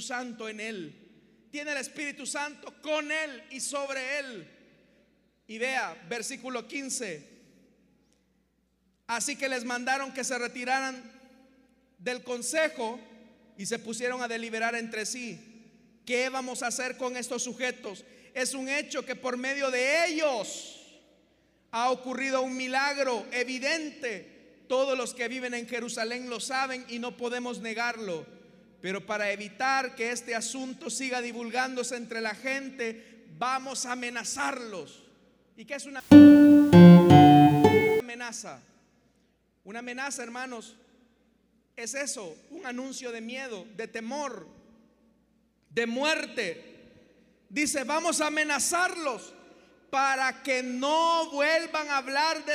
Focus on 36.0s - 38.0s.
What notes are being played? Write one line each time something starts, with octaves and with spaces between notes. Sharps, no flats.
D4
F3
D3
A4